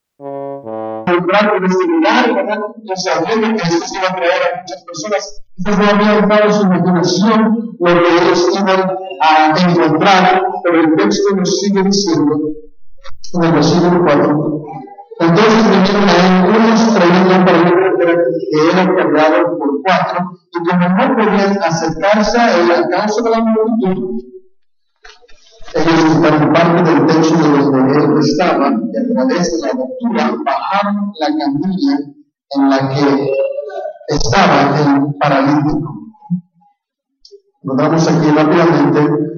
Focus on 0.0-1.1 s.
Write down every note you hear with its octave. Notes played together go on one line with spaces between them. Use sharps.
C#3
A2